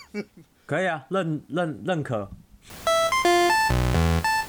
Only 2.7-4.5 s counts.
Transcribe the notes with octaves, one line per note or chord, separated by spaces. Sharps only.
E5
C6
F4
A5
B1
E2
A5